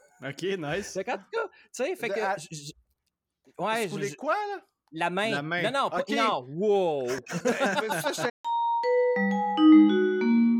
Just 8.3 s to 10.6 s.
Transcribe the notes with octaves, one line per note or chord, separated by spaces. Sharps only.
A#5
B4
G3
G#5
D#4
G#3
F#4
A#3